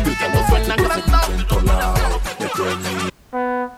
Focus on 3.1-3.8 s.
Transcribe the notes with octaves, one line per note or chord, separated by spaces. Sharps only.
B3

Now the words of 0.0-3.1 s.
Que no suena grandado.